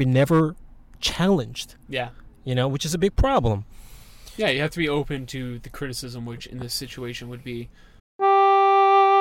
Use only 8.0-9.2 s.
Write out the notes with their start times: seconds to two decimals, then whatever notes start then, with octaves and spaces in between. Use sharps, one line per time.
8.21 G4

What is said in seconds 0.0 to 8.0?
be never challenged. Yeah, you know which is a big problem. Yeah. You have to be open to the criticism, which in this situation would be